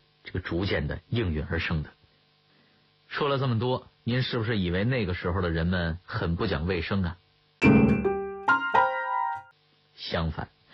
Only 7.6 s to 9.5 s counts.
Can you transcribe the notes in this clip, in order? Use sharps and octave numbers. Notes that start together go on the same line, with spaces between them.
D#1 C#2 A3 D7 E7
G4
A#5 C6 F6
C5 G5 A#5 B5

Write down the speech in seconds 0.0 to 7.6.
这个逐渐的应运而生的。说了这么多。您是不是以为那个时候的人们很不讲卫生啊？